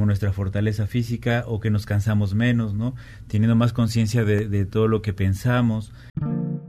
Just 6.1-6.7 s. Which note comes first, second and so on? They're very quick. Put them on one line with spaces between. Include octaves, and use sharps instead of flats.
D#3 D3 A#3 F3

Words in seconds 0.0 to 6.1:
nuestra fortaleza física o que nos cansamos menos, ¿no? Teniendo más conciencia de, todo lo que pensamos